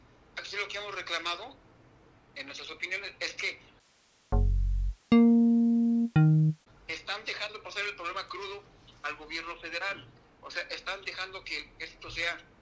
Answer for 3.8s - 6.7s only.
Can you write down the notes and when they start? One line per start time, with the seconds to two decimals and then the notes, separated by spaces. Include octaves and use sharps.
4.32 F#1
5.12 A#3
6.16 D#3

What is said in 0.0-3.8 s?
Aquí lo que hemos reclamado, en nuestras opiniones, es que